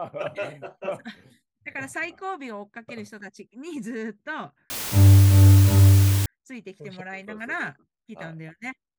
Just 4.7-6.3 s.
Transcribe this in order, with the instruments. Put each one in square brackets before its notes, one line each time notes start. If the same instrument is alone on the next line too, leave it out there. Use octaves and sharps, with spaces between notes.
[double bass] G2
G2
G2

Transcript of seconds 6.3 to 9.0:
ついてきてもらいながら来たんだよね。